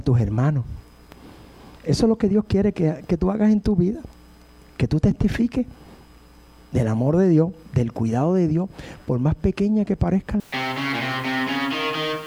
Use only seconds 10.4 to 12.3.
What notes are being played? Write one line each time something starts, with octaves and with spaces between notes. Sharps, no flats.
C3
C#3
A#2
C3
C3
C#3
D#3
D#3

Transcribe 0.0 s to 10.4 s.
tus hermanos. Eso es lo que Dios quiere que, que tú hagas en tu vida que tú testifiques del amor de Dios, del cuidado de Dios, por más pequeñas que parezcan